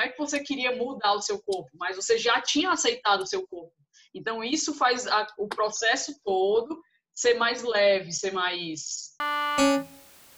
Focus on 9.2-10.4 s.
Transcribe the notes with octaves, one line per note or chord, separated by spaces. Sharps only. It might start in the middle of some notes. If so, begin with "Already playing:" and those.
Already playing: D4
C#4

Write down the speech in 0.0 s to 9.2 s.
é que você queria mudar o seu corpo, mas você já tinha aceitado o seu corpo. Então isso faz a, o processo todo ser mais leve, ser mais.